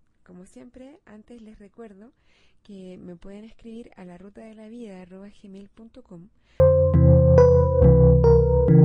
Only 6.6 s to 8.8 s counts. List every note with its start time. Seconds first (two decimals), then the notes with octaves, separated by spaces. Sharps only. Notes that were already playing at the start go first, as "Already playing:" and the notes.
Already playing: F2 D3 C5
6.94 E2 C3 E3
7.38 B4
7.81 C#2 C3 E3
8.24 A#4
8.68 C#3 E3